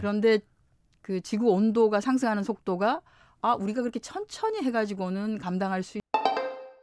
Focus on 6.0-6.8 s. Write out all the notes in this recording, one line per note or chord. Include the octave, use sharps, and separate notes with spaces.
A5
G5
C5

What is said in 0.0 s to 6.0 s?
그런데 그 지구 온도가 상승하는 속도가 아 우리가 그렇게 천천히 해가지고는 감당할 수